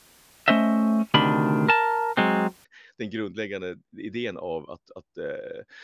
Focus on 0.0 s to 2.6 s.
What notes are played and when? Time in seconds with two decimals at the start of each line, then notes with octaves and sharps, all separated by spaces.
0.48 A3 C#4 C5 D#5 E5
1.14 D2 C3 D#3 D4 B5
1.69 A#4 A5
2.17 F#3 G#3 C4